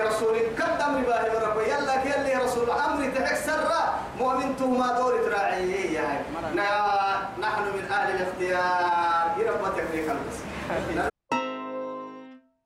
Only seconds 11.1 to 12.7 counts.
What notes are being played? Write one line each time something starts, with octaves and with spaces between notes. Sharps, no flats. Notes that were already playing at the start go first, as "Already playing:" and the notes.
G#1 C4 C5 E5 A#5